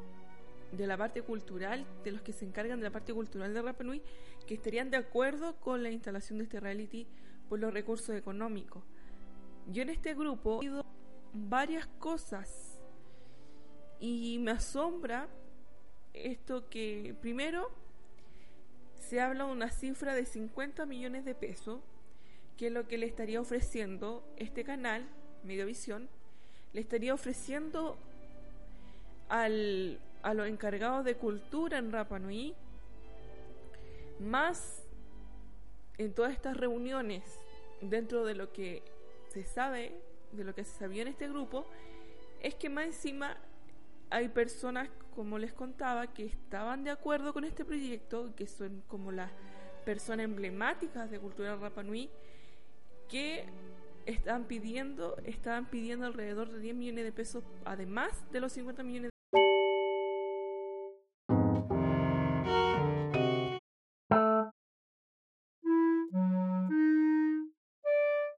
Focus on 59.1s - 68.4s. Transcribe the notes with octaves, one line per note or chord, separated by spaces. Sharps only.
G4 D5 A5 C#7 F#7
F2 G#2 B3
C2 F2 C3 D#3
F#4 A#4
D3
C3 F#4 D#5 D#7
A3
E4
F#3
D#4
D5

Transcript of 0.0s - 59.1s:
de la parte cultural, de los que se encargan de la parte cultural de Rapa Nui, que estarían de acuerdo con la instalación de este reality por los recursos económicos. Yo en este grupo he oído varias cosas y me asombra esto que primero se habla de una cifra de 50 millones de pesos que lo que le estaría ofreciendo este canal, Mediovisión, le estaría ofreciendo al, a los encargados de cultura en Rapa Nui, más en todas estas reuniones, dentro de lo que se sabe, de lo que se sabía en este grupo, es que más encima hay personas, como les contaba, que estaban de acuerdo con este proyecto, que son como las personas emblemáticas de cultura Rapa Nui, que estaban pidiendo, estaban pidiendo alrededor de 10 millones de pesos, además de los 50 millones